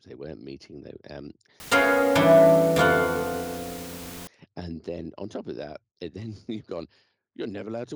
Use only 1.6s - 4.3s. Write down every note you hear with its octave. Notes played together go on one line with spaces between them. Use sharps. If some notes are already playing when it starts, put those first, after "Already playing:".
B3 C#4 F4 G#4 A#4 C#5
E3 G3 D4 A4
F2 F3 F4 F#5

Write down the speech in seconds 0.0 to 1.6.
They weren't meeting. They, um,